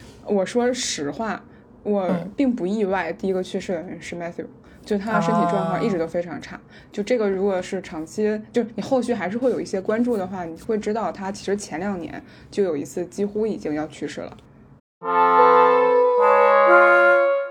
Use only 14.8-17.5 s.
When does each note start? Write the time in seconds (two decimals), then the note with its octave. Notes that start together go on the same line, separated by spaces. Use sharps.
15.04 F3 C4 A4
15.39 B4
16.20 G#3 C#5 A5
16.67 F4